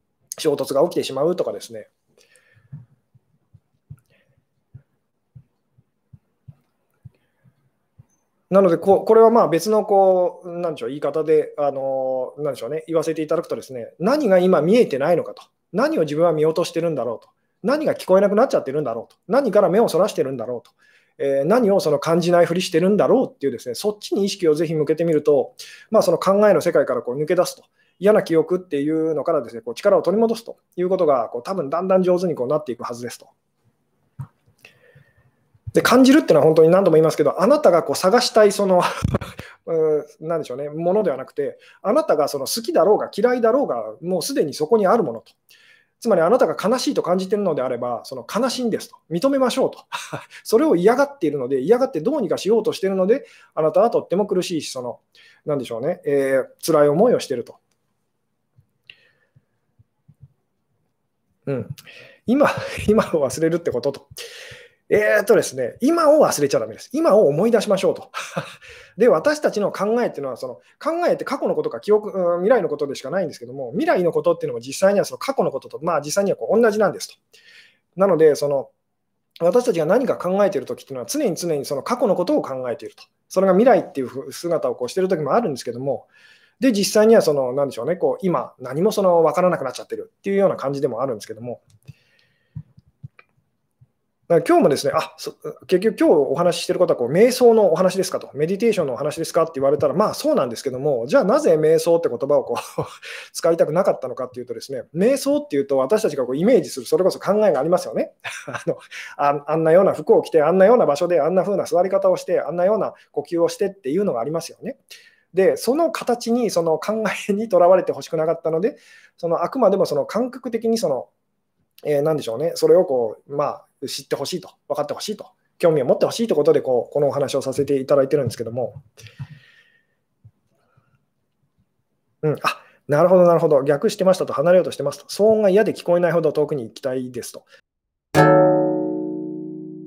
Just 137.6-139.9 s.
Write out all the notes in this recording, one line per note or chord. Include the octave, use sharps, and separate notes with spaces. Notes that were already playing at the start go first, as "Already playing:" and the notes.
D#3 F#3 A#3 A4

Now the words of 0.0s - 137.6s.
衝突が起きてしまうとかですね。なのでこ、これはまあ別のこう、なんでしょう、言い方で、あのなんでしょうね、言わせていただくとですね、何が今見えてないのかと。何を自分は見落としてるんだろうと。何が聞こえなくなっちゃってるんだろうと。何から目をそらしてるんだろうと。えー、何をその感じないふりしてるんだろうっていうですね、そっちに意識をぜひ向けてみると、まあ、その考えの世界からこう抜け出すと。嫌な記憶っていうのからですね、こう力を取り戻すということがこう多分だんだん上手にこうなっていくはずですと。で感じるっていうのは本当に何度も言いますけど、あなたがこう探したいそのなんでしょうね、ものではなくて、あなたがその好きだろうが嫌いだろうが、もうすでにそこにあるものと。つまりあなたが悲しいと感じているのであれば、その悲しいんですと。認めましょうと。それを嫌がっているので、嫌がってどうにかしようとしているので、あなたはとっても苦しいし、その、なんでしょうね、えー、辛い思いをしていると。うん。今、今を忘れるってことと。えーとですね、今を忘れちゃだめです。今を思い出しましょうと。で、私たちの考えっていうのは、その考えって過去のことか記憶、うん、未来のことでしかないんですけども、未来のことっていうのも実際にはその過去のことと、まあ実際にはこう同じなんですと。なので、その私たちが何か考えているときっていうのは、常に常にその過去のことを考えていると。それが未来っていう姿をこうしているときもあるんですけども、で、実際にはその、なんでしょうね、こう今、何もその分からなくなっちゃってるっていうような感じでもあるんですけども、だから今日もですね、あ結局今日お話ししてることはこう瞑想のお話ですかと、メディテーションのお話ですかって言われたら、まあそうなんですけども、じゃあなぜ瞑想って言葉をこう使いたくなかったのかっていうとですね、瞑想っていうと私たちがこうイメージする、それこそ考えがありますよねあのあ。あんなような服を着て、あんなような場所で、あんな風な座り方をして、あんなような呼吸をしてっていうのがありますよね。で、その形に、その考えにとらわれてほしくなかったので、そのあくまでもその感覚的にその、えー、何でしょうね、それをこう、まあ、知ってほしいと、分かってほしいと、興味を持ってほしいということでこう、このお話をさせていただいてるんですけども、うん、あなるほど、なるほど、逆してましたと、離れようとしてますと、騒音が嫌で聞こえないほど遠くに行きたいですと。